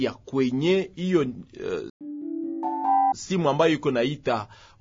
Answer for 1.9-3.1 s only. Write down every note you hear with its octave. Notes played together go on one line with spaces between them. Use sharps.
D4
E4
C#4
C#4 F#5 A5
C#4 G5 B5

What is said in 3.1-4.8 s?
simu ambayo iko naita